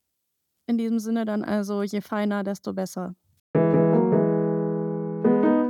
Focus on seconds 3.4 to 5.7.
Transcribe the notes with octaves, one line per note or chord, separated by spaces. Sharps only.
E3 G#3
E3 G#3
F#3 A#3
E3 G#3
G#3 B3
B3 D#4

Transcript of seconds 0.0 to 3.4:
In diesem Sinne dann also, je feiner, desto besser.